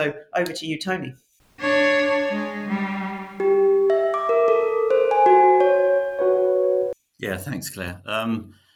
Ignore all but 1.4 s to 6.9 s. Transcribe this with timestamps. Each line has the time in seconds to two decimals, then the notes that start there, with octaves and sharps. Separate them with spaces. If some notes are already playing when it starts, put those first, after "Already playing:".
1.60 D4 C#5
2.30 G#3
2.68 G3
3.40 G4
3.90 E5
4.14 D6
4.29 A#4
4.48 A4
4.90 C5
5.11 G#5
5.26 F#4
5.60 C#5
6.19 F#4 B4 C#5